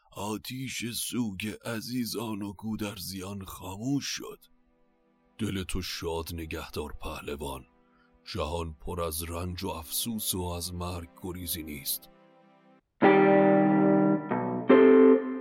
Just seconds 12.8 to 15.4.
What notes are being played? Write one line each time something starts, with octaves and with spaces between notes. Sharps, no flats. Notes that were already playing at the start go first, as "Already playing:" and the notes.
C2 D#3 G3 G4 D5
B1
C4 G4 A4 C5